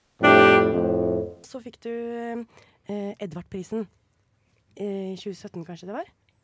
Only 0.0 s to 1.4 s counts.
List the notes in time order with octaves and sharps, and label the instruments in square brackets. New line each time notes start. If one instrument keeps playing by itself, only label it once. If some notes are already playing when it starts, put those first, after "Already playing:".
[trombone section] F2 A2 [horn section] G3 D4 G4
[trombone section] F2 A2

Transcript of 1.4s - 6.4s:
så fikk du eh, Edvardprisen i 2017, kanskje det var?